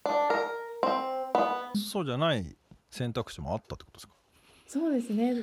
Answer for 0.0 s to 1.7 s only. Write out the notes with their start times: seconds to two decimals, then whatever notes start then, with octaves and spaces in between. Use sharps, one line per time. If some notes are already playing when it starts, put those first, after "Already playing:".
0.06 D4
0.30 A#4
0.83 C4
1.35 B3